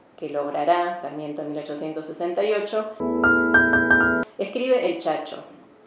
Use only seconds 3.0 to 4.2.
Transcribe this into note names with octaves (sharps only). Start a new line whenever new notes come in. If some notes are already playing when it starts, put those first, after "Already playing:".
Already playing: E2 E3 A3 E4
F6
G6
G6
G6
F6